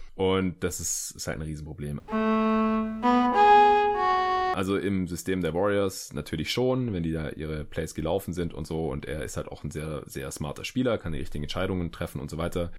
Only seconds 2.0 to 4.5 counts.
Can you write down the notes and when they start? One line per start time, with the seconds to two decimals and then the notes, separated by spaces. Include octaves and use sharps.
2.10 A3
3.04 B3
3.35 G#4
3.97 F#4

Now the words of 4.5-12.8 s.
Also im System der Warriors natürlich schon, wenn die da ihre Plays gelaufen sind und so. Und er ist halt auch ein sehr, sehr smarter Spieler, kann die richtigen Entscheidungen treffen und so weiter.